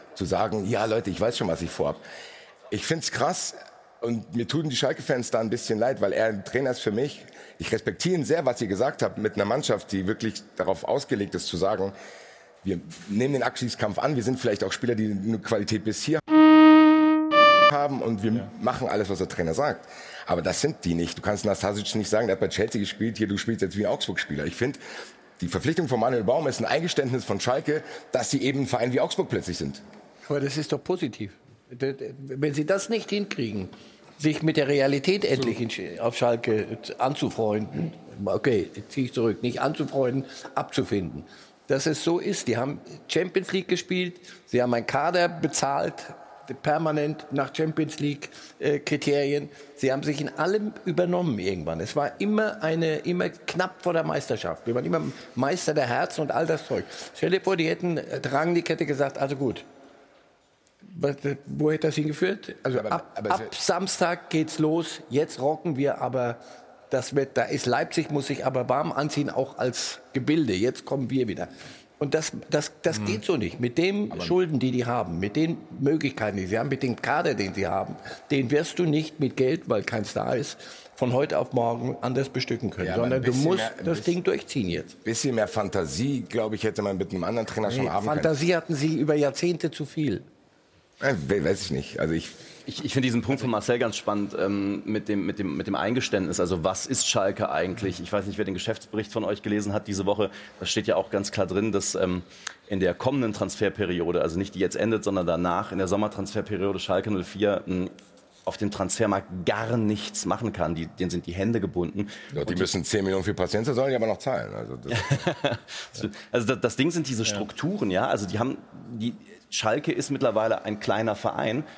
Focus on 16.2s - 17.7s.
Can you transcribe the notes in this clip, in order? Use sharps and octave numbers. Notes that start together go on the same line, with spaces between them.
D#4
D5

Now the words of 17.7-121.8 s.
haben und wir machen alles, was der Trainer sagt. Aber das sind die nicht. Du kannst Nastasic nicht sagen, der hat bei Chelsea gespielt, hier, du spielst jetzt wie ein Augsburg-Spieler. Ich finde, die Verpflichtung von Manuel Baum ist ein Eingeständnis von Schalke, dass sie eben ein Verein wie Augsburg plötzlich sind. Aber das ist doch positiv. Wenn Sie das nicht hinkriegen, sich mit der Realität endlich auf Schalke anzufreunden, okay, ziehe ich zurück, nicht anzufreunden, abzufinden. Dass es so ist, die haben Champions League gespielt, sie haben einen Kader bezahlt, permanent nach Champions League äh, Kriterien. Sie haben sich in allem übernommen irgendwann. Es war immer eine, immer knapp vor der Meisterschaft. Wir waren immer Meister der Herzen und all das Zeug. Stell dir vor, die hätten, äh, Rangnick hätte gesagt, also gut, was, äh, wo hätte das hingeführt? Also ab, aber es ab Samstag geht's los. Jetzt rocken wir, aber das wird, da ist Leipzig, muss sich aber warm anziehen, auch als Gebilde. Jetzt kommen wir wieder. Und das, das, das geht so nicht. Mit den Schulden, die die haben, mit den Möglichkeiten, die sie haben, mit dem Kader, den sie haben, den wirst du nicht mit Geld, weil keins da ist, von heute auf morgen anders bestücken können. Ja, aber sondern du musst mehr- das bisschen- Ding durchziehen jetzt. Bisschen mehr Fantasie, glaube ich, hätte man mit einem anderen Trainer schon Nee, haben können. Fantasie hatten sie über Jahrzehnte zu viel. Äh, we- weiß ich nicht. Also ich, Ich, ich finde diesen Punkt von Marcel ganz spannend ähm, mit, dem, mit, dem, mit dem Eingeständnis. Also was ist Schalke eigentlich? Ich weiß nicht, wer den Geschäftsbericht von euch gelesen hat diese Woche. Da steht ja auch ganz klar drin, dass ähm, in der kommenden Transferperiode, also nicht die jetzt endet, sondern danach, in der Sommertransferperiode Schalke 04 mh, auf dem Transfermarkt gar nichts machen kann. Die, denen sind die Hände gebunden. ja, die müssen 10 Millionen für Patienten, sollen die aber noch zahlen. Also das, Also das, das Ding sind diese Strukturen, ja. Also die haben, die Schalke ist mittlerweile ein kleiner Verein.